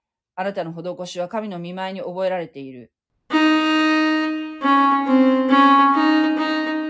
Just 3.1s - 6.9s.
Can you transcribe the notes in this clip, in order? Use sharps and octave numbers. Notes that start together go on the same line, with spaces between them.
D#4
C#4
C4
C#4
D#4
D#4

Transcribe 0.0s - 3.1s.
あなたの施しは神の見舞いに覚えられている。